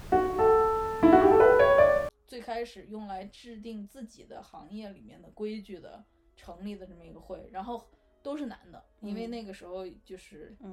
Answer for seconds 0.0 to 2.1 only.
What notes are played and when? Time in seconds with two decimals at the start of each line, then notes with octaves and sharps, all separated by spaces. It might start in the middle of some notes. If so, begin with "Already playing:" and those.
0.12 F#4
0.38 A4
1.03 E4
1.12 F#4
1.22 G4
1.31 A4
1.40 B4
1.59 C#5
1.78 D5